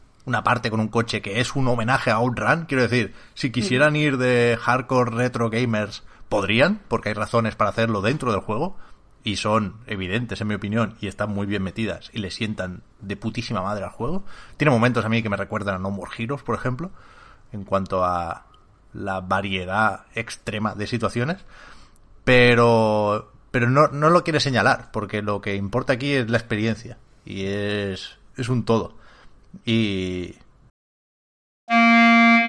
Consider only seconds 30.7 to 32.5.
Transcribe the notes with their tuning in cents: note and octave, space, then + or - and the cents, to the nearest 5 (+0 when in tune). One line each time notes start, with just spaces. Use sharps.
A#3 -10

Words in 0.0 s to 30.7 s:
una parte con un coche que es un homenaje a Outrun. Quiero decir, si quisieran ir de hardcore retro gamers, podrían, porque hay razones para hacerlo dentro del juego. Y son evidentes, en mi opinión, y están muy bien metidas y le sientan de putísima madre al juego. Tiene momentos a mí que me recuerdan a No More Heroes, por ejemplo, en cuanto a la variedad extrema de situaciones pero pero no, no lo quiere señalar porque lo que importa aquí es la experiencia y es, es un todo y,